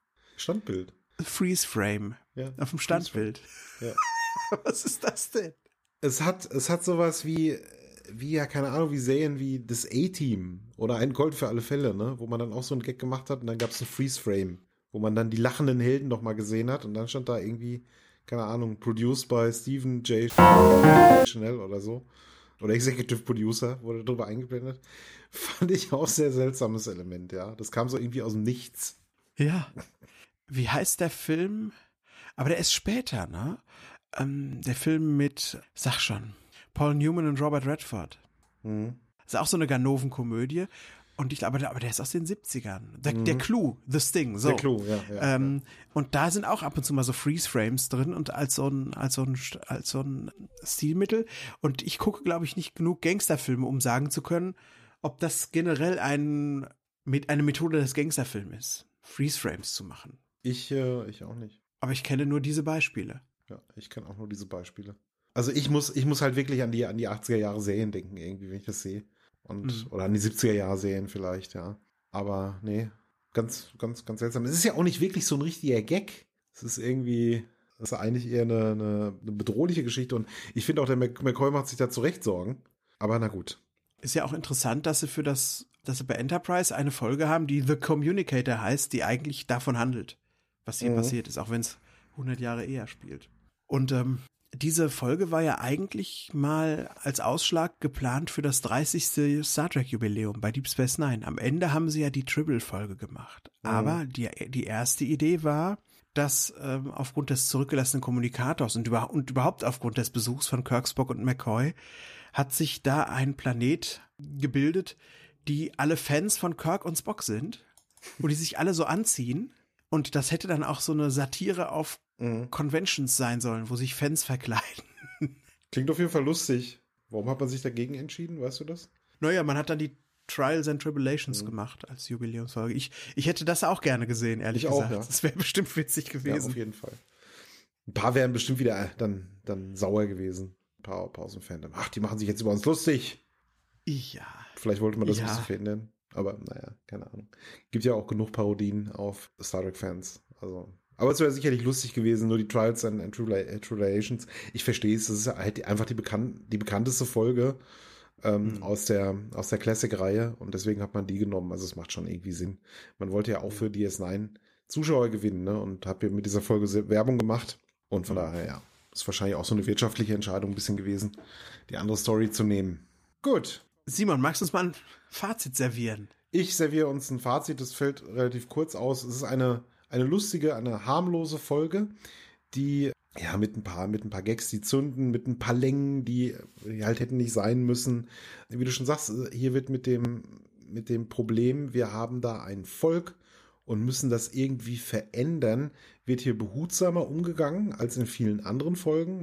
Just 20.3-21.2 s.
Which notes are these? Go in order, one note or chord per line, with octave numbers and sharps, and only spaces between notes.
F2
E1
C#4
D#3
F4
C4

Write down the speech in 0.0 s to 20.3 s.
Standbild. Freeze Frame. Ja, auf dem Standbild. Ja. was ist das denn? Es hat, es hat sowas wie, wie ja, keine Ahnung, wie Serien wie das A-Team oder ein Gold für alle Fälle, ne? Wo man dann auch so einen Gag gemacht hat und dann gab es ein Freeze Frame, wo man dann die lachenden Helden noch mal gesehen hat und dann stand da irgendwie, keine Ahnung, produced by Stephen J.